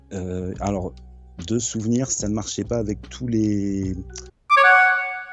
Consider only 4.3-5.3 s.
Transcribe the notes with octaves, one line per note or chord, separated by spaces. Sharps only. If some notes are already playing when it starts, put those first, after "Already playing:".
D6
C#5
F#5